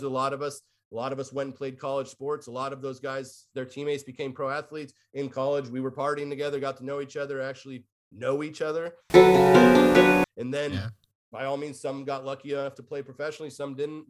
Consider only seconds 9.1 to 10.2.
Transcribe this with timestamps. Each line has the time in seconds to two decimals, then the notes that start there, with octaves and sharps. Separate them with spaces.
9.14 F#3 A4 B4
9.34 C#3
9.54 B3 A#4 C5
9.75 D4
9.95 F#3 B4 C#5